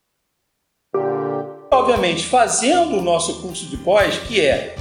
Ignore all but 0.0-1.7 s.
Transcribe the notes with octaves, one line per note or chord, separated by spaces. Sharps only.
A#2 D3 G4